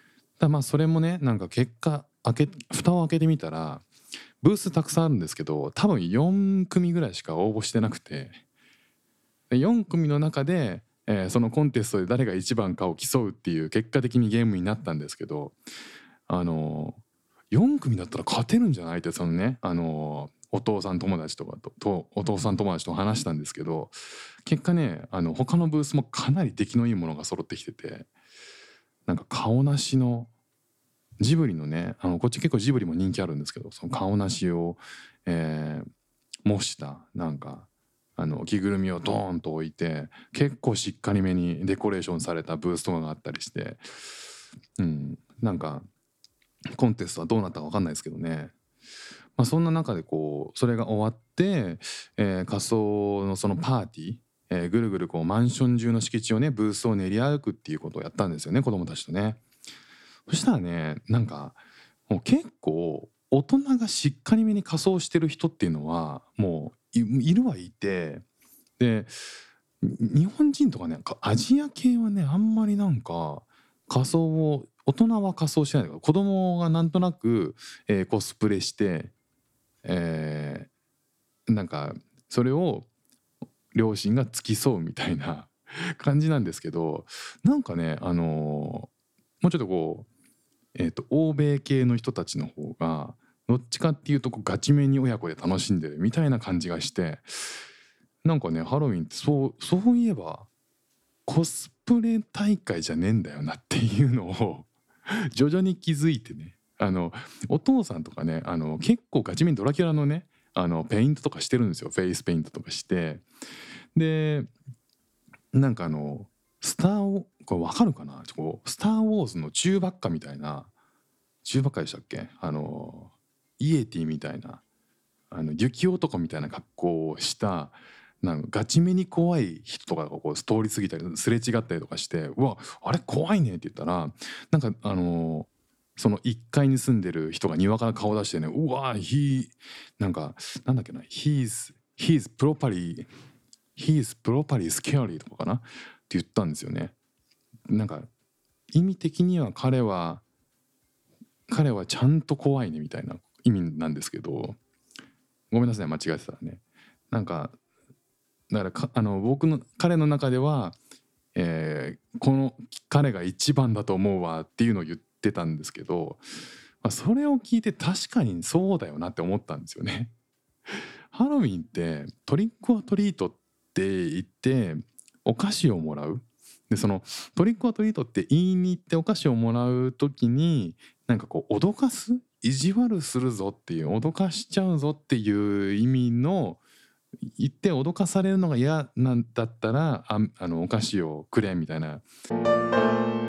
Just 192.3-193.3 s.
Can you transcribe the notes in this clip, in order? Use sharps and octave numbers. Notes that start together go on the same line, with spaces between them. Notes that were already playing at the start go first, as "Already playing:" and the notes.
Already playing: A#2 F3 A3
D5
A#2 A3 C5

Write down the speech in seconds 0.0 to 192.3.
だまあそれもねなんか結果開け蓋を開けてみたら ブースたくさんあるんですけど多分4組ぐらいしか応募してなくて 4組の中で、えーそのコンテストで誰が一番かを競うっていう結果的にゲームになったんですけど あの 4組だったら勝てるんじゃないってそのねあのお父さん友達とかとお父さん友達と話したんですけど 結果ねあの他のブースもかなり出来のいいものが揃ってきててなんか顔なしのジブリのねあのこっち結構ジブリも人気あるんですけどその顔なしを、えー模したなんかあの着ぐるみをドーンと置いて結構しっかりめにデコレーションされたブースとかがあったりして、うん、なんかコンテストはどうなったか分かんないですけどね。まあ、そんな中でこうそれが終わって、えー仮装のそのパーティー、えーぐるぐるこうマンション中の敷地をねブースを練り歩くっていうことをやったんですよね子供たちとね。そしたらねなんかもう結構大人がしっかりめに仮装してる人っていうのはもういるはいてで日本人とかねアジア系はねあんまりなんか仮装を大人は仮装しないんだけど子供がなんとなく、えーコスプレして、えーなんかそれを両親が付き添うみたいな感じなんですけどなんかねあのもうちょっとこう、えー、と欧米系の人たちの方がどっちかっていうとこうガチめに親子で楽しんでるみたいな感じがしてなんかねハロウィンってそうそういえばコスプレ大会じゃねえんだよなっていうのを徐々に気づいてね。あのお父さんとかねあの結構ガチめにドラキュラのねあのペイントとかしてるんですよ。フェイスペイントとかして。でなんかあのスターをこれわかるかな？こうスター・ウォーズのチューバッカみたいな。チューバッカでしたっけ？あのイエティみたいな。あの雪男みたいな格好をした。なんかガチめに怖い人とかがこう通り過ぎたりすれ違ったりとかして「うわあれ怖いね」って言ったらなんかあの その1階に住んでる人が庭から顔出してね「うわ he なんかなんだっけな he's he's properly he's properly scary」とかかな？って言ったんですよね。なんか意味的には彼は彼はちゃんと怖いねみたいな意味なんですけどごめんなさい間違えてたらねなんかだからあの僕の彼の中では、えーこの彼が一番だと思うわっていうのを言ってたんですけど、まあ、それを聞いて確かにそうだよなって思ったんですよね。ハロウィンってトリックオアトリートって言ってお菓子をもらうでそのトリックオアトリートって言いに行ってお菓子をもらう時になんかこう脅かす？意地悪するぞっていう脅かしちゃうぞっていう意味の言って脅かされるのが嫌なんだったらああのお菓子をくれみたいな